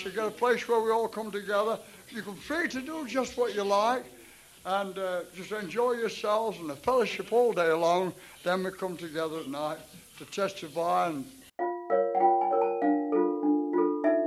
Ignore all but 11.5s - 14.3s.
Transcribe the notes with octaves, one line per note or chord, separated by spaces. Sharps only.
F4 F5
A#4 C#5 F5
F#5
F4 G5
G#5
A#4 C#5
A5
D4 F5
F4 A4
D4
F4 A4
D#4 E5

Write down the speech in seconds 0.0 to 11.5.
You've got a place where we all come together. You can free to do just what you like and uh, just enjoy yourselves and the fellowship all day long. Then we come together at night to testify and